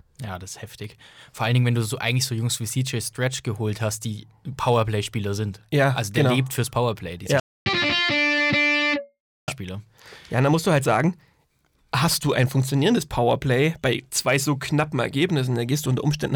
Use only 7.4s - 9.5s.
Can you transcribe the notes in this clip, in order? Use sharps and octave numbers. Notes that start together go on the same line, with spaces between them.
G4
F4
D4
F4
D4
D4